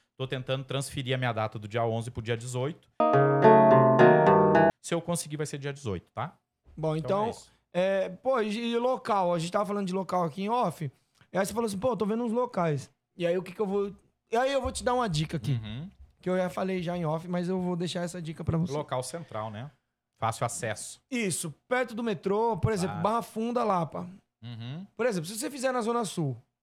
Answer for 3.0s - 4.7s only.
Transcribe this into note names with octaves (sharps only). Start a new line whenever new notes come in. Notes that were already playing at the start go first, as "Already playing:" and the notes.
Already playing: A#3 D#4
C#3
F#3 A3
C3
D#3 F#3 A#3
G2
E3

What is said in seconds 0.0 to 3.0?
Tô tentando transferir a minha data do dia 11 pro dia 18.